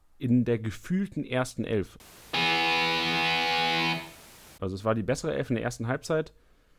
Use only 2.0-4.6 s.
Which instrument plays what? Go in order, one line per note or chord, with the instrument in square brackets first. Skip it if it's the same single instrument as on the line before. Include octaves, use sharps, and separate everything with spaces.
[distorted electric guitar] E3 B3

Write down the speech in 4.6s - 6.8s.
Also es war die bessere Elf in der ersten Halbzeit.